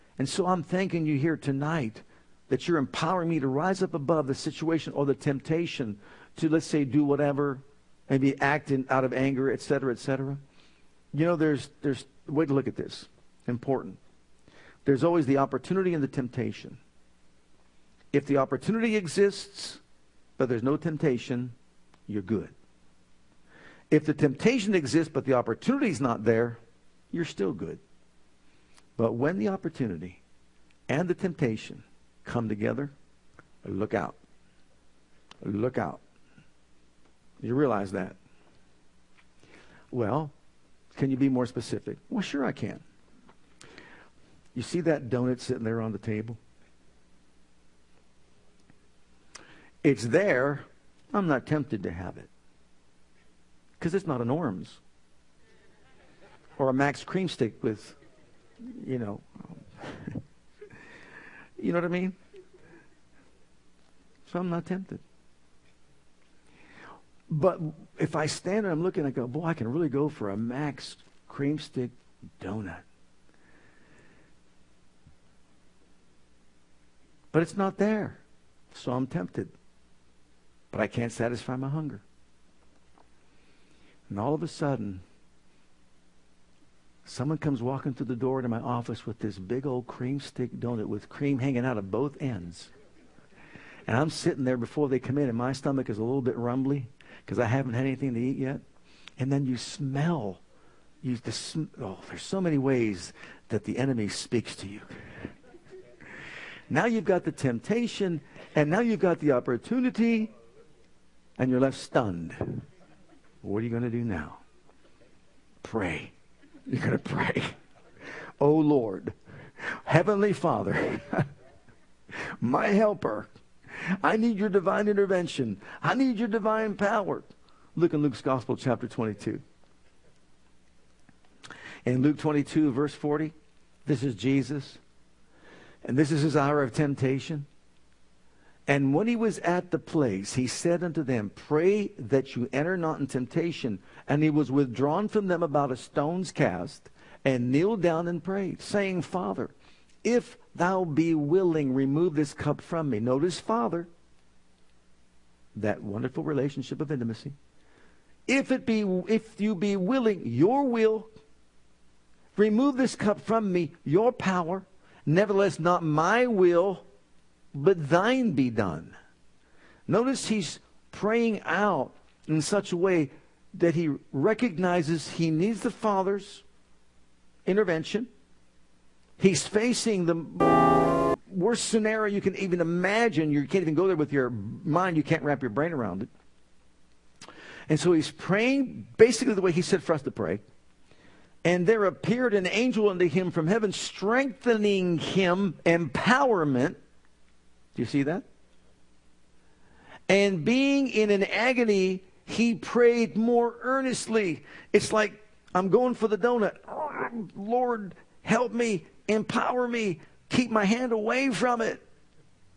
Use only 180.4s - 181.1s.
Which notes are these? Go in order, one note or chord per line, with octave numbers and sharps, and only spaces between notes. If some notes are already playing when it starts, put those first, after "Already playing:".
Already playing: E2 C#3 E3 G4
F4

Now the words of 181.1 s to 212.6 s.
worst scenario you can even imagine. You can't even go there with your mind. You can't wrap your brain around it. And so he's praying basically the way he said for us to pray. And there appeared an angel unto him from heaven, strengthening him, empowerment do you see that? And being in an agony, he prayed more earnestly. It's like, I'm going for the donut. Lord, help me, empower me, keep my hand away from it.